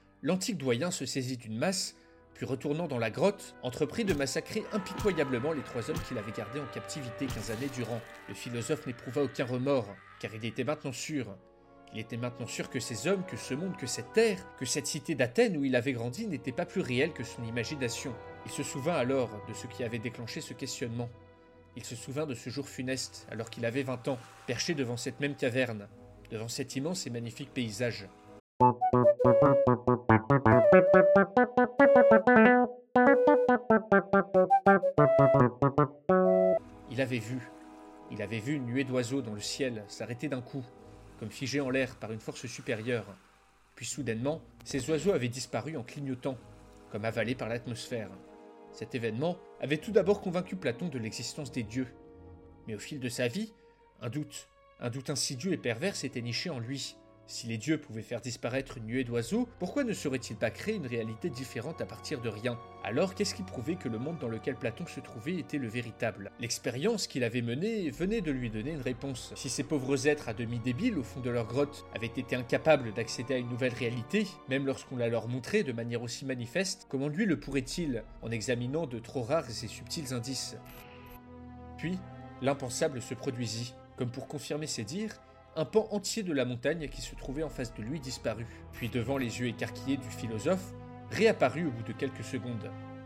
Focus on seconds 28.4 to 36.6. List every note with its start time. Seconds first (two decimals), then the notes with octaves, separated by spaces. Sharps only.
28.60 B2 A5
28.81 F#5
28.93 B2
29.04 D5
29.19 B4
29.25 B2 C#5
29.42 D3
29.46 C#3
29.67 B2
29.87 B2
30.09 A2
30.30 C#3
30.46 A2
30.51 B2 E5
30.64 D5
30.72 F#3
30.75 C#5
30.87 D5
30.94 F#3
31.16 G3
31.37 B3
31.57 B3
31.79 C#4 C#5
31.96 B3
32.11 A3
32.27 B3
32.36 A3
32.45 B3
32.96 B3
33.06 C#4 B4
33.27 D4
33.49 B3
33.70 A3
33.92 G3
34.13 G3
34.34 F#3 C#5
34.50 G5
34.66 G3 G5
34.82 C#5
34.98 D3 E5
35.19 C#3
35.34 C#3
35.40 B2
35.62 C#3
35.78 D3
36.09 F#3
36.25 E5